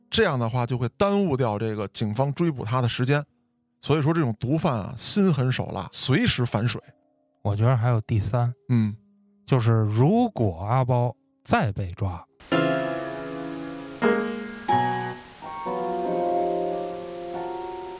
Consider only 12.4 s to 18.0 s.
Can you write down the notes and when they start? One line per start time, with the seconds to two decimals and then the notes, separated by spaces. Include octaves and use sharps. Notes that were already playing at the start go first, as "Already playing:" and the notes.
12.52 C#3 E3 C4 F4 E5 F5
14.02 G#3 A#3
14.68 B2 F#3 G#5
15.42 A#4 G5 C#6
15.66 F#3 B3 F4 G4
16.04 C3 F3 D#4 C#5
16.33 C#5 F5
16.72 D6
17.34 F#4 A#4 A5